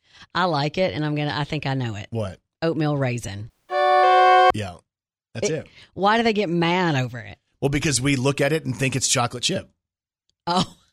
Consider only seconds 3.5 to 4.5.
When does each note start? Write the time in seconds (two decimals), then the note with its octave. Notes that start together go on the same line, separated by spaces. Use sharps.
3.71 F#4 D5
4.03 C5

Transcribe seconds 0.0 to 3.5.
I like it and I'm going to, I think I know it. What? Oatmeal raisin.